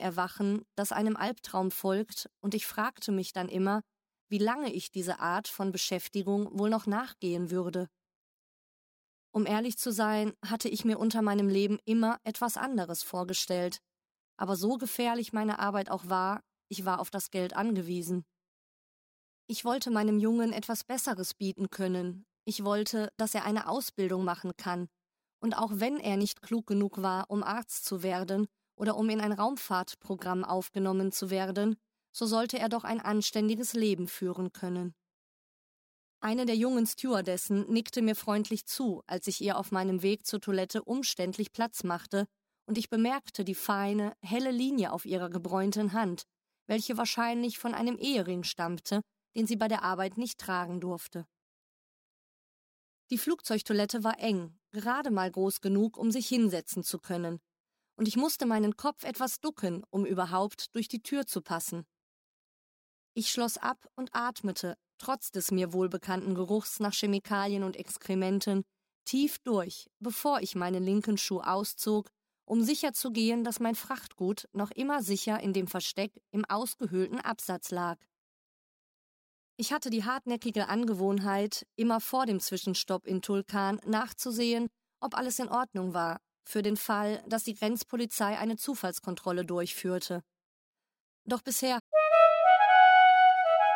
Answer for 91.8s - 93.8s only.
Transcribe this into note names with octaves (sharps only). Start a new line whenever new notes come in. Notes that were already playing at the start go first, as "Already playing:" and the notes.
D#5
E5
F#5
G#5
F#5
F#5
E5
G#5